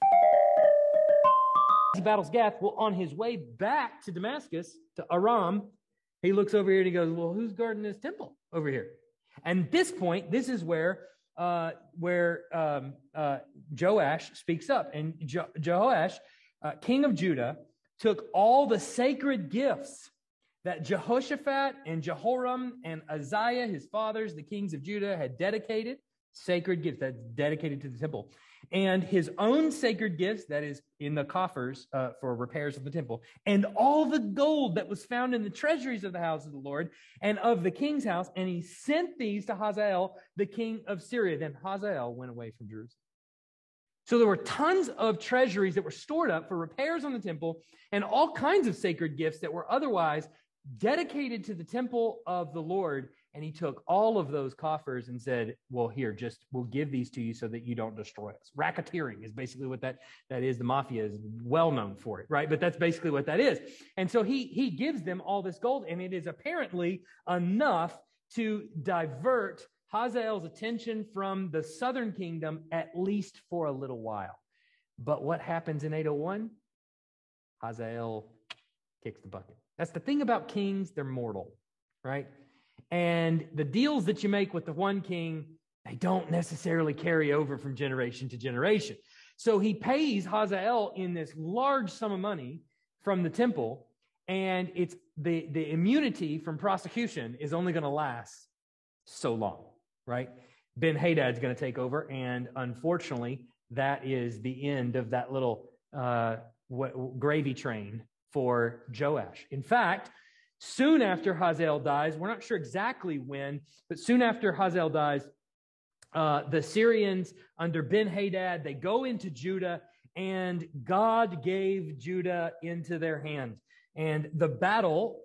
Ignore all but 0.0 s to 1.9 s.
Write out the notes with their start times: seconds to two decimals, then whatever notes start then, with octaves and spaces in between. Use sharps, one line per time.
0.02 G5
0.12 F5
0.22 D#5
0.33 D5
0.57 D#5
0.63 D5
0.94 D#5
1.09 D5
1.24 C6
1.55 D6
1.69 D#6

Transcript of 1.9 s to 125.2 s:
he battles Gath. Well, on his way back to Damascus, to Aram, he looks over here and he goes, Well, who's guarding this temple over here? And this point, this is where uh, where um, uh, Joash speaks up. And jo- Jehoash, uh, king of Judah, took all the sacred gifts that Jehoshaphat and Jehoram and Ahaziah, his fathers, the kings of Judah, had dedicated sacred gifts. That's dedicated to the temple. And his own sacred gifts that is in the coffers uh, for repairs of the temple. And all the gold that was found in the treasuries of the house of the lord and of the king's house. And he sent these to hazael the king of syria. Then hazael went away from jerusalem. So there were tons of treasuries that were stored up for repairs on the temple and all kinds of sacred gifts that were otherwise dedicated to the temple of the Lord. And he took all of those coffers and said, well, here, just we'll give these to you so that you don't destroy us. Racketeering is basically what that, that is. The mafia is well known for it, right? But that's basically what that is. And so he, he gives them all this gold and it is apparently enough to divert Hazael's attention from the southern kingdom at least for a little while. But what happens in 801? Hazael kicks the bucket. That's the thing about kings, they're mortal, right? And the deals that you make with the one king, they don't necessarily carry over from generation to generation. So he pays Hazael in this large sum of money from the temple, and it's the, the immunity from prosecution is only going to last so long, right? Ben Hadad's going to take over, and unfortunately, that is the end of that little uh, what, gravy train for Joash. In fact, soon after Hazael dies, we're not sure exactly when, but soon after Hazael dies, uh, the Syrians under Ben Hadad, they go into Judah and God gave Judah into their hand. And the battle,